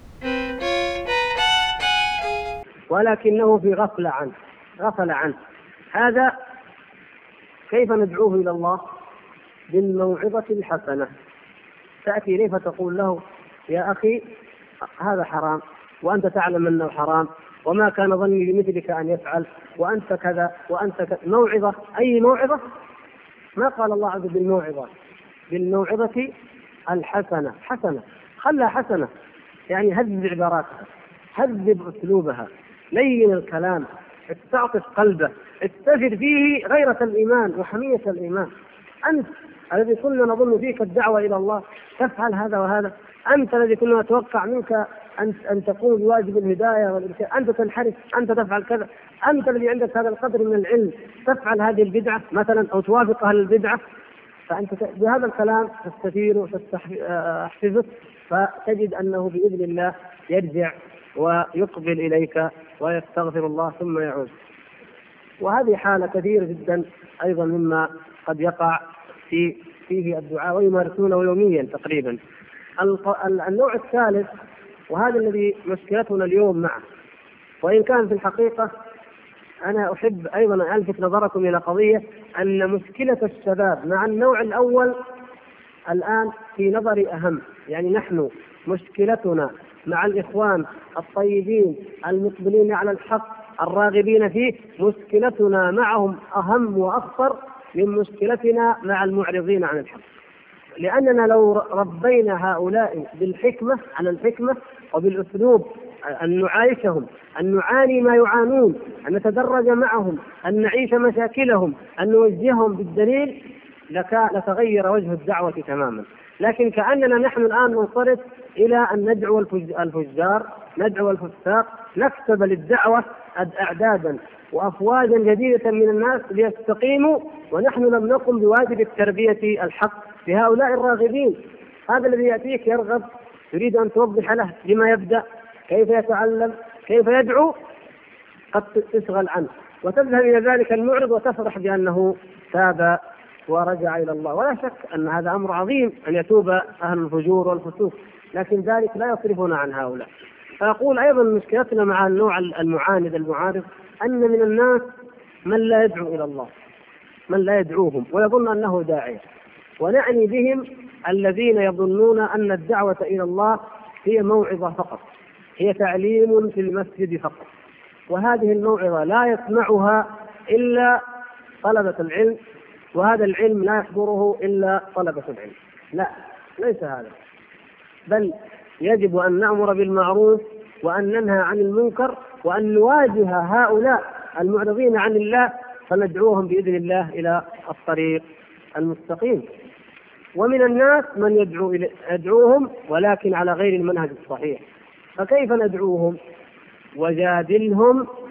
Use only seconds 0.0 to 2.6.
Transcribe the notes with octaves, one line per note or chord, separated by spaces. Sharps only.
C4 B4
F4 C#5
B4 A#5
F#5 A5
F#5 G#5
G#4 F5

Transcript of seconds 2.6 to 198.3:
ولكنه في غفلة عنه غفل عنه. هذا كيف ندعوه إلى الله؟ بالموعظة الحسنة. تأتي إليه فتقول له يا أخي هذا حرام وأنت تعلم أنه حرام وما كان ظني لمثلك أن يفعل وأنت كذا وأنت كذا موعظة أي موعظة؟ ما قال الله عز وجل بالموعظة؟ بالموعظة الحسنة. حسنة خلها حسنة. يعني هذب عباراتها هذب أسلوبها. لين الكلام استعطف قلبه استفد فيه غيرة الإيمان وحمية الإيمان. أنت الذي كنا نظن فيك الدعوة إلى الله تفعل هذا وهذا. أنت الذي كنا نتوقع منك أن أن تقوم بواجب الهداية والإرشاد أنت تنحرف أنت تفعل كذا. أنت الذي عندك هذا القدر من العلم. تفعل هذه البدعة مثلا أو توافق أهل البدعة. فأنت بهذا الكلام تستثير وتستحفظه فتجد أنه بإذن الله يرجع ويقبل إليك ويستغفر الله ثم يعود. وهذه حالة كثيرة جدا أيضا مما قد يقع في فيه الدعاء ويمارسونه يوميا تقريبا. النوع الثالث وهذا الذي مشكلتنا اليوم معه. وإن كان في الحقيقة أنا أحب أيضا أن ألفت نظركم إلى قضية أن مشكلة الشباب مع النوع الأول الآن في نظري أهم. يعني نحن مشكلتنا مع الإخوان الطيبين المقبلين على الحق الراغبين فيه مشكلتنا معهم أهم وأخطر من مشكلتنا مع المعرضين عن الحق. لأننا لو ربينا هؤلاء بالحكمة على الحكمة وبالأسلوب أن نعايشهم أن نعاني ما يعانون أن نتدرج معهم أن نعيش مشاكلهم أن نوجههم بالدليل لتغير وجه الدعوة تماما. لكن كأننا نحن الآن ننصرف إلى أن ندعو الفجار ندعو الفساق نكتب للدعوة أعدادا وأفواجا جديدة من الناس ليستقيموا ونحن لم نقم بواجب التربية الحق لهؤلاء الراغبين. هذا الذي يأتيك يرغب تريد أن توضح له لما يبدأ كيف يتعلم كيف يدعو؟ قد تشغل عنه. وتذهب إلى ذلك المعرض وتفرح بأنه تاب ورجع إلى الله. ولا شك أن هذا أمر عظيم أن يتوب أهل الفجور والفسوق لكن ذلك لا يصرفون عن هؤلاء. فأقول أيضا مشكلتنا مع النوع المعاند المعارض أن من الناس من لا يدعو إلى الله من لا يدعوهم ويظن أنه داعية ونعني بهم الذين يظنون أن الدعوة إلى الله هي موعظة فقط هي تعليم في المسجد فقط. وهذه الموعظة لا يسمعها إلا طلبة العلم وهذا العلم لا يحضره إلا طلبة العلم. لا ليس هذا. بل يجب أن نأمر بالمعروف وأن ننهى عن المنكر وأن نواجه هؤلاء المعرضين عن الله فندعوهم بإذن الله إلى الطريق المستقيم. ومن الناس من يدعو يدعوهم ولكن على غير المنهج الصحيح. فكيف ندعوهم؟ وجادلهم